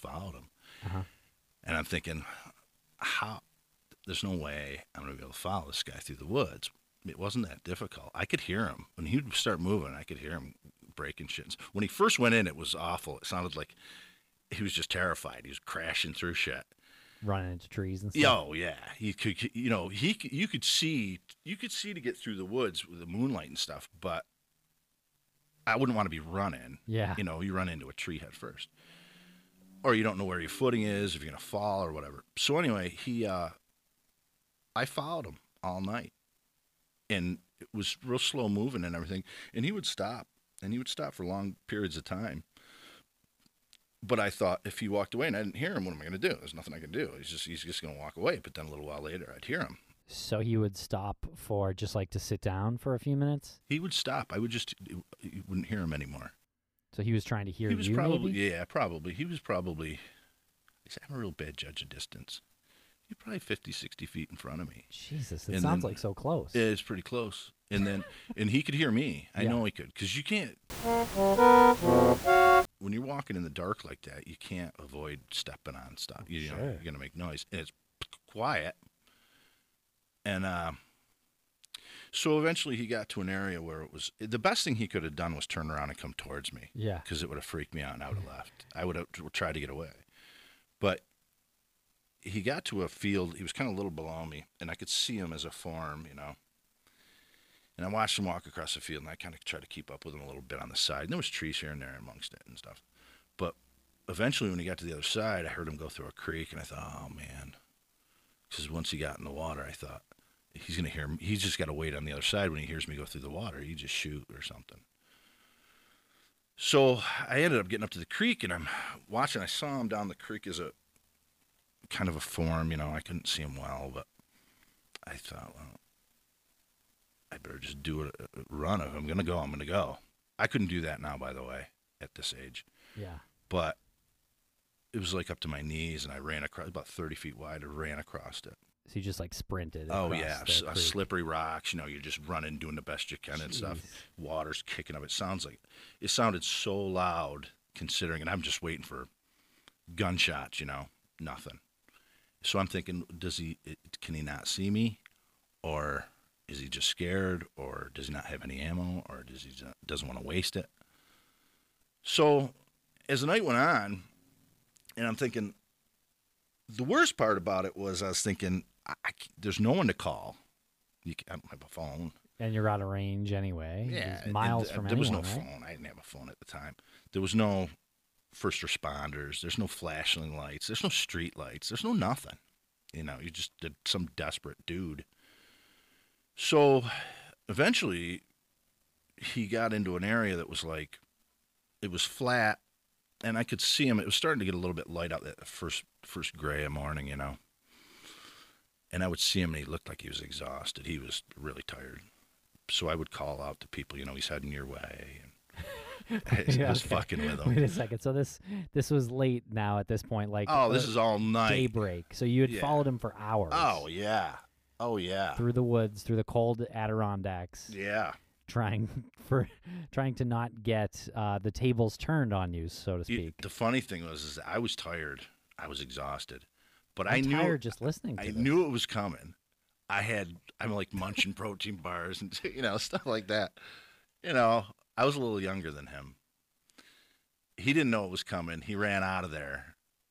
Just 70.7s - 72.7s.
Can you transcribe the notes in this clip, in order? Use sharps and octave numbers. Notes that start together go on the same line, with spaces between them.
A#3
G3
B3 A#4 B4
F2 B2 F3
F#4 C#5 F5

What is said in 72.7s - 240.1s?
when you're walking in the dark like that. You can't avoid stepping on stuff. You know, Sure. you're gonna make noise, and it's quiet. And uh, so eventually he got to an area where it was the best thing he could have done was turn around and come towards me. Yeah. because it would have freaked me out, and I would have left. I would have tried to get away, but he got to a field. He was kind of a little below me, and I could see him as a form, you know. And I watched him walk across the field, and I kind of tried to keep up with him a little bit on the side. And there was trees here and there amongst it and stuff. But eventually, when he got to the other side, I heard him go through a creek, and I thought, oh man, because once he got in the water, I thought he's gonna hear. He's just got to wait on the other side when he hears me go through the water. He just shoot or something. So I ended up getting up to the creek, and I'm watching. I saw him down the creek as a kind of a form, you know. I couldn't see him well, but I thought, well, I better just do a, run. If I'm gonna go, I'm gonna go. I couldn't do that now, by the way, at this age. Yeah. But it was like up to my knees, and I ran across about 30 feet wide. I ran across it. So you just like sprinted. Oh yeah, s- uh, slippery rocks. You know, you're just running, doing the best you can and stuff. Water's kicking up. It sounds like it sounded so loud, considering, and I'm just waiting for gunshots. You know, nothing. So I'm thinking, does he? Can he not see me, or is he just scared, or does he not have any ammo, or does he just, doesn't want to waste it? So as the night went on, and I'm thinking, the worst part about it was I was thinking, I, I there's no one to call. You can, I don't have a phone. and you're out of range anyway. Yeah, and miles th- from there was no right? phone. I didn't have a phone at the time. There was no first responders. There's no flashing lights. There's no street lights. There's no nothing. You know, you just did some desperate dude. So eventually, he got into an area that was like, it was flat, and I could see him. It was starting to get a little bit light out that first first gray of morning, you know. And I would see him, and he looked like he was exhausted. He was really tired. So I would call out to people, you know, he's heading your way. And I was okay. fucking with him. Wait a second. So this this was late now at this point. Like Oh, this uh, is all night. daybreak. So you had Yeah. followed him for hours. Oh yeah, oh yeah, Through the woods, through the cold Adirondacks. yeah. Trying for trying to not get uh, the tables turned on you, so to speak. the funny thing was, is I was tired. I was exhausted, but I'm I knew tired just listening to I this. knew it was coming. I had I'm like munching protein bars and you know stuff like that. You know, I was a little younger than him. He didn't know it was coming. He ran out of there.